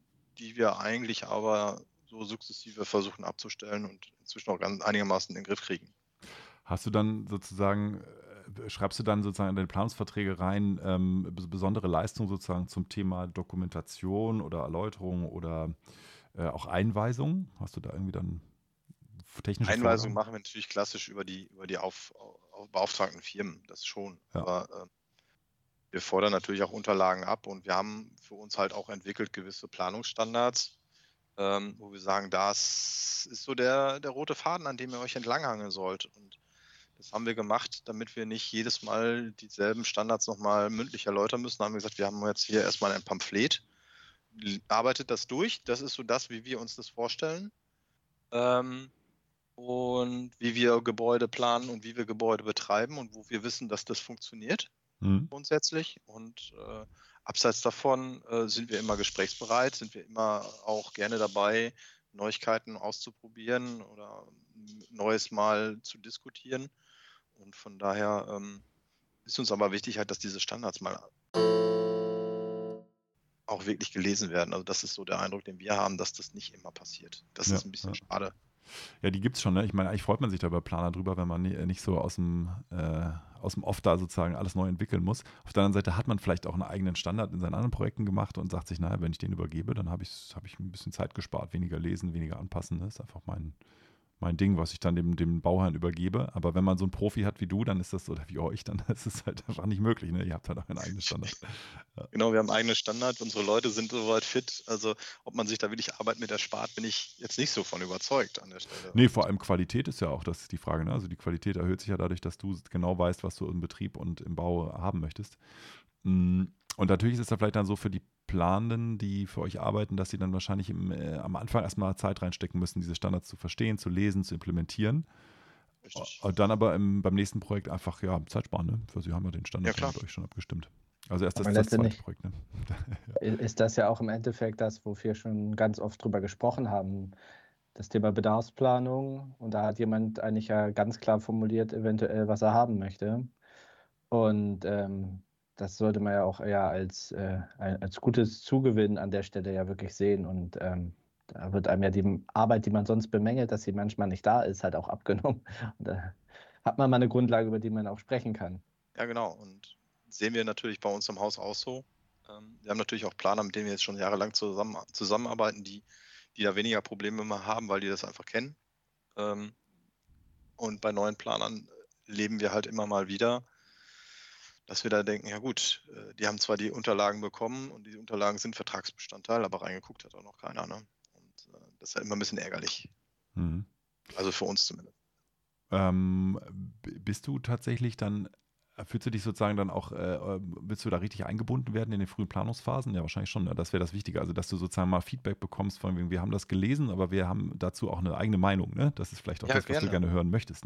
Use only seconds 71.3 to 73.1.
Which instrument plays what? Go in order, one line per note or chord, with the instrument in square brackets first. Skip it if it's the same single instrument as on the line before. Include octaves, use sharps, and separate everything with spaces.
[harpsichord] A2 F3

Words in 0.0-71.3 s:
die wir eigentlich aber so sukzessive versuchen abzustellen und inzwischen auch ganz einigermaßen in den Griff kriegen. Hast du dann sozusagen, äh, schreibst du dann sozusagen in deine Planungsverträge rein, ähm, bes- besondere Leistungen sozusagen zum Thema Dokumentation oder Erläuterung oder äh, auch Einweisung? Hast du da irgendwie dann technische Einweisungen Vorgaben? machen wir natürlich klassisch über die, über die auf, auf beauftragten Firmen, das schon. Ja. Aber ähm, wir fordern natürlich auch Unterlagen ab und wir haben für uns halt auch entwickelt gewisse Planungsstandards, ähm, wo wir sagen, das ist so der, der rote Faden, an dem ihr euch entlanghangeln sollt. Und das haben wir gemacht, damit wir nicht jedes Mal dieselben Standards nochmal mündlich erläutern müssen. Da haben wir gesagt, wir haben jetzt hier erstmal ein Pamphlet, arbeitet das durch. Das ist so das, wie wir uns das vorstellen. Ähm, und wie wir Gebäude planen und wie wir Gebäude betreiben und wo wir wissen, dass das funktioniert mhm. grundsätzlich. Und äh, abseits davon äh, sind wir immer gesprächsbereit, sind wir immer auch gerne dabei, Neuigkeiten auszuprobieren oder Neues mal zu diskutieren. Und von daher ähm, ist uns aber wichtig halt, dass diese Standards mal